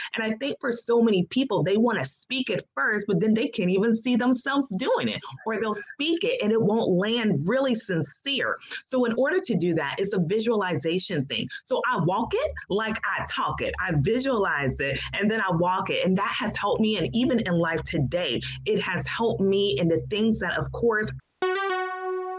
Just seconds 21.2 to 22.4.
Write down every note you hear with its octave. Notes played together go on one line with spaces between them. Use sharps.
F#4
G4
F#4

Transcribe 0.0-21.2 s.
And I think for so many people, they want to speak it first, but then they can't even see themselves doing it, or they'll speak it and it won't land really sincere. So, in order to do that, it's a visualization thing. So, I walk it like I talk it, I visualize it, and then I walk it. And that has helped me. And even in life today, it has helped me in the things that, of course,